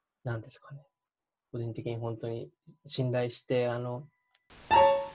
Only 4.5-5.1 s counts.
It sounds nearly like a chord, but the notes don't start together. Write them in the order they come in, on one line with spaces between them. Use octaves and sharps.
A5 A#5 C#5